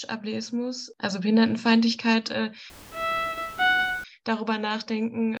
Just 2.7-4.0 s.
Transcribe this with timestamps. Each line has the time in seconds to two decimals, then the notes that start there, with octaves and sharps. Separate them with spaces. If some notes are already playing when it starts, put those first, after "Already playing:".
2.95 E5
3.59 F#5